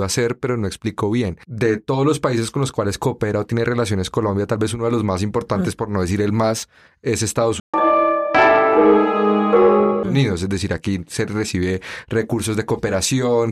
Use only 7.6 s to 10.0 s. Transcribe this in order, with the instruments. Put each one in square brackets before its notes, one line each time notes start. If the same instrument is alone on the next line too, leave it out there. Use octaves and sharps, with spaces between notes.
[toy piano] E4 D#5 [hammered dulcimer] D5
[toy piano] C#4 [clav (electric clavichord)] E4 A4 [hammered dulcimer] G4 F5
[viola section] G#3 G#4 [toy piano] D4 D#4 A#4
[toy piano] F#4 A#4 [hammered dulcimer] C#5 G#5